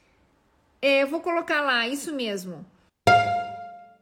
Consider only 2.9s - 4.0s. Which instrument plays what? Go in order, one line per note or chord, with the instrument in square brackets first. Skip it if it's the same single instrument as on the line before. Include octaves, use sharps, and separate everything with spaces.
[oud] F5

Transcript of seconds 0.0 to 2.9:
É, eu vou colocar lá, isso mesmo.